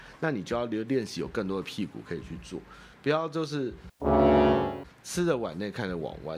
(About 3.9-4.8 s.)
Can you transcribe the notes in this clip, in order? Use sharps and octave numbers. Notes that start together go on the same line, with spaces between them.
D2 G2 C#3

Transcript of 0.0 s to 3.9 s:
那你就要练练习有更多的屁股可以去做，不要就是